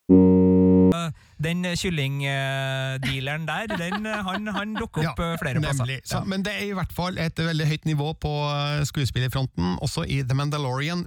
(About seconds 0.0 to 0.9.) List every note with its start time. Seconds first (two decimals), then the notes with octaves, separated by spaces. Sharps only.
0.10 F#2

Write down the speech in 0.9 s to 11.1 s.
den kyllingdealeren der, den, han, han dukker opp ja, flere nemlig. plasser. Så, men det er i hvert fall et veldig høyt nivå på skuespillerfronten, også i The Mandalorian.